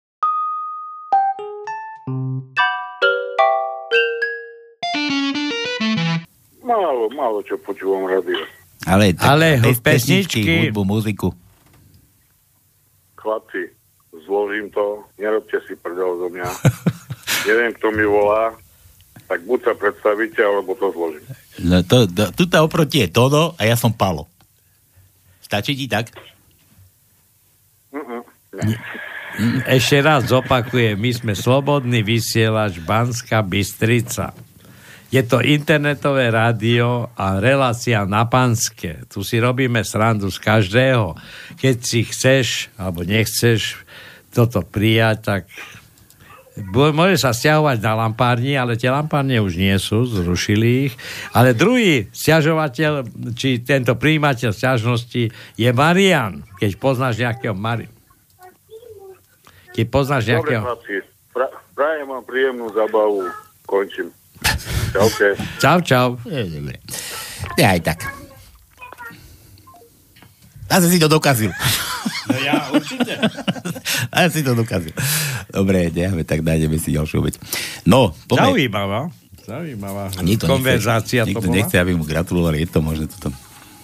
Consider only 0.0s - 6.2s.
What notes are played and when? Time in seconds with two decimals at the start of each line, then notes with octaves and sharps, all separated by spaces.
0.23 D#6
1.13 G5
1.39 G#4
1.67 A5
2.07 C3
2.57 F#5 B5 D6 G6 A6 E7
3.02 G4 B4 C#5 F6 F#7 G7
3.39 E5 G5 C#6 D6
3.91 A#4 G6 E7 F7
4.22 G#6
4.83 F5
4.95 D4
5.10 C#4
5.35 D4
5.51 A#4
5.65 B4
5.81 A3
5.97 E3